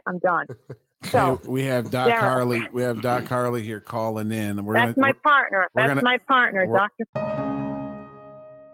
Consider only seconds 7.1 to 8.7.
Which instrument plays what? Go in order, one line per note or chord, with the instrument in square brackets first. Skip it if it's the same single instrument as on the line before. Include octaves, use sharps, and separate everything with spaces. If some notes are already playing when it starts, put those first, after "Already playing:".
[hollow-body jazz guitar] C#2 [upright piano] D#5
[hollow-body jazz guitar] C#3
C#2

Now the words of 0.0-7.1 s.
I'm done. So Hey, we have Doc Sarah. Harley. We have Doc Harley here calling in. We're that's gonna my partner. we're That's gonna- my partner, we're- Dr.